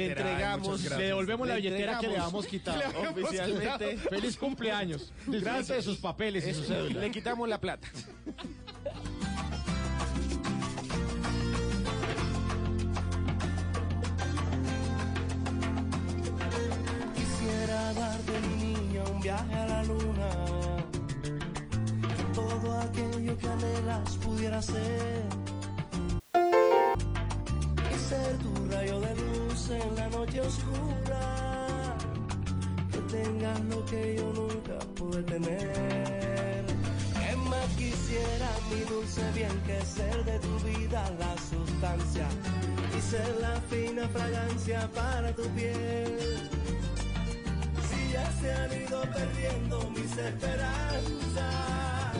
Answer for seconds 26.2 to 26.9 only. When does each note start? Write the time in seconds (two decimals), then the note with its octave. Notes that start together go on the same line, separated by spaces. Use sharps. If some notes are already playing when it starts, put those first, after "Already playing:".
26.34 F4
26.52 A4 C5
26.71 G4 A#4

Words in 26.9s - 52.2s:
Y ser tu rayo de luz en la noche oscura. Que tengas lo que yo nunca pude tener. Que más quisiera mi dulce bien que ser de tu vida la sustancia. Y ser la fina fragancia para tu piel se han ido perdiendo mis esperanzas.